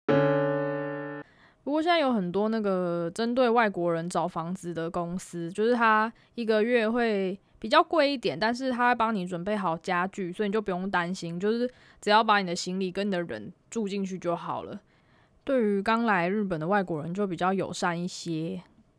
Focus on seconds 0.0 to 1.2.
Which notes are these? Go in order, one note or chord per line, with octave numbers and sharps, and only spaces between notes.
D3 C#4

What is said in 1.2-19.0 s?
不过现在有很多那个针对外国人找房子的公司，就是他一个月会比较贵一点，但是他会帮你准备好家具，所以你就不用担心，就是只要把你的行李跟你的人住进去就好了。对于刚来日本的外国人就比较友善一些。